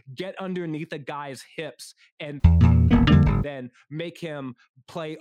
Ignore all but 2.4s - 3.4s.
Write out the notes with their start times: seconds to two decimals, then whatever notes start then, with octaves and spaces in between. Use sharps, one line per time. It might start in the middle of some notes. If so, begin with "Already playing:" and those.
2.44 E2
2.61 E2 A#2
2.91 D#1 A1 A#3 B3
3.10 F2 D3 G3 A#3
3.26 F#1 G#2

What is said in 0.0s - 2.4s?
get underneath a guy's hips and